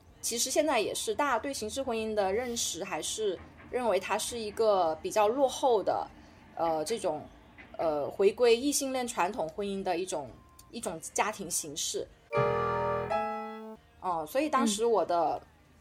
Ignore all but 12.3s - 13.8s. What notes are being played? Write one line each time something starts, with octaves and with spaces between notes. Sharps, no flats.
E1 G#4 A#4 D5 D7
A3 E5 G#5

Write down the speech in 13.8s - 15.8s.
哦，所以当时我的